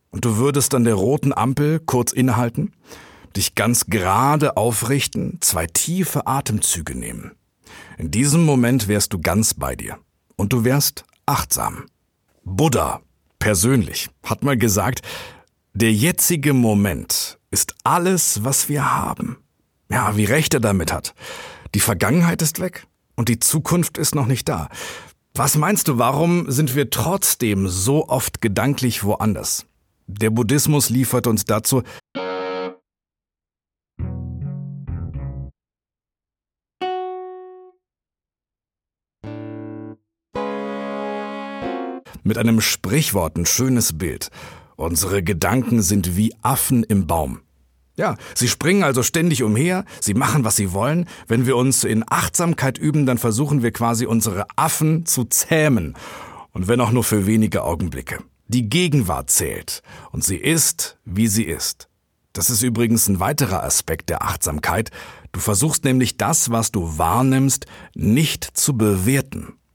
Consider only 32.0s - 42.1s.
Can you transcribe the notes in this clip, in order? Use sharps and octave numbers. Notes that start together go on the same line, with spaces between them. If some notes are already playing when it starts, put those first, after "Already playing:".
C#4 A#4
E2 B2 F#3
C#3 F#3
F#1 E2 C3
C2 C#3
F#4
A2 D4
C#3 G#3 C#4 B4
A#3 C4 F4 F#4